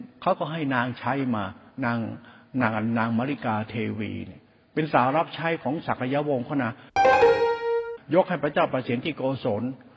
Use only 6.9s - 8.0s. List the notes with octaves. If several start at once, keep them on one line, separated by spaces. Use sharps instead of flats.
G5
C5
G#5
A#4